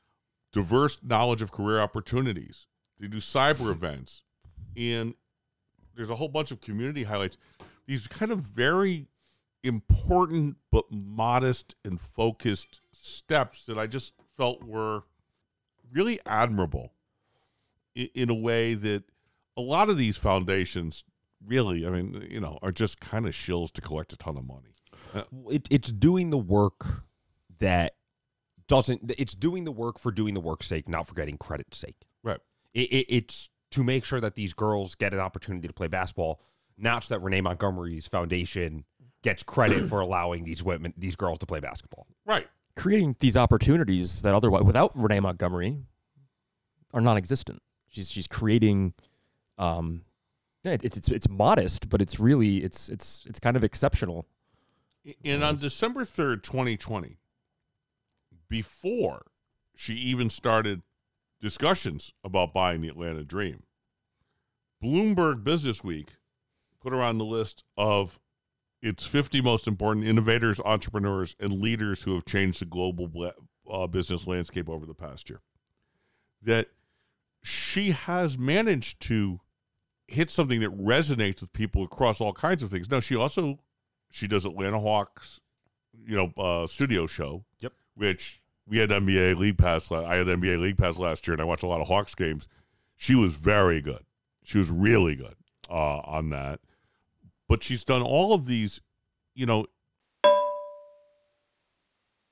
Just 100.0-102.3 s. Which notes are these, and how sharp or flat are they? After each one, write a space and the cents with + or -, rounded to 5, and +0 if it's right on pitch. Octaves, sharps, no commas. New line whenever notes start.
D5 +0 B5 +5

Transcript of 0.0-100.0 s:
diverse knowledge of career opportunities. They do cyber events, and there's a whole bunch of community highlights. These kind of very important but modest and focused steps that I just felt were really admirable in, in a way that a lot of these foundations really, I mean, you know, are just kind of shills to collect a ton of money. It, it's doing the work that doesn't. It's doing the work for doing the work's sake, not for getting credit's sake. Right. It, it, it's to make sure that these girls get an opportunity to play basketball, not so that Renee Montgomery's foundation gets credit for allowing these women, these girls, to play basketball. Right. Creating these opportunities that otherwise, without Renee Montgomery, are non-existent. She's she's creating um, it's it's it's modest, but it's really it's it's it's kind of exceptional. And on December 3rd, 2020, before she even started discussions about buying the Atlanta Dream, Bloomberg Business Week put her on the list of its 50 most important innovators, entrepreneurs, and leaders who have changed the global uh, business landscape over the past year. That she has managed to hit something that resonates with people across all kinds of things. Now, she also she does Atlanta Hawks, you know, uh, studio show. Yep. Which we had NBA League Pass. I had NBA League Pass last year, and I watched a lot of Hawks games. She was very good. She was really good uh, on that. But she's done all of these. You know,